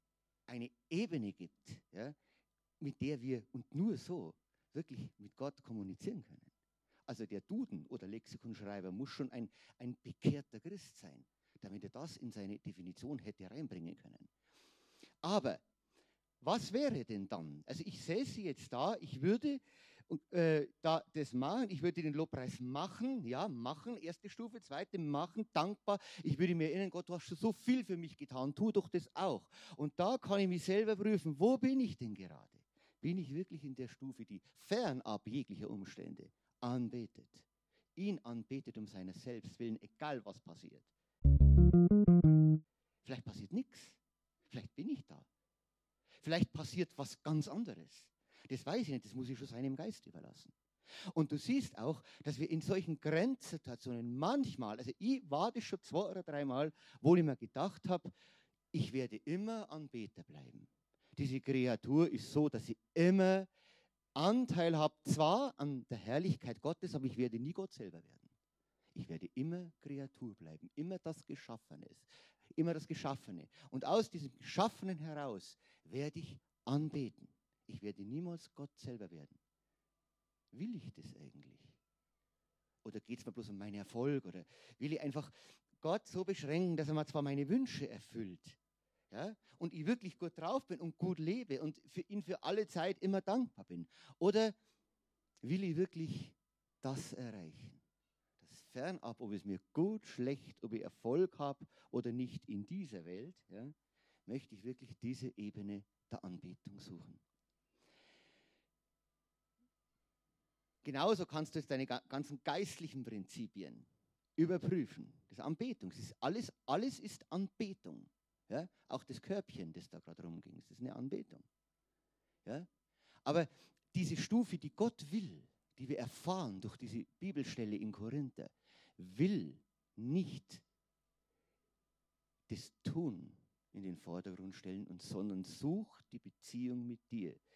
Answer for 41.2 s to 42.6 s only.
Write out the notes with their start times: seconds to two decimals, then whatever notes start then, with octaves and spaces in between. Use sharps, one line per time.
41.25 C#2
41.40 C#2
41.58 F3
41.73 F3
41.91 G#3
42.08 F3
42.24 D#3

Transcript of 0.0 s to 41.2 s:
eine Ebene gibt, ja, mit der wir und nur so wirklich mit Gott kommunizieren können. Also der Duden oder Lexikonschreiber muss schon ein, ein bekehrter Christ sein, damit er das in seine Definition hätte reinbringen können. Aber was wäre denn dann? Also ich sie jetzt da, ich würde äh, da, das machen. Ich würde den Lobpreis machen, ja, machen, erste Stufe, zweite machen, dankbar. Ich würde mir erinnern, Gott, du hast schon so viel für mich getan, tu doch das auch. Und da kann ich mich selber prüfen, wo bin ich denn gerade? Bin ich wirklich in der Stufe, die fernab jeglicher Umstände anbetet? Ihn anbetet um seiner selbst willen, egal was passiert.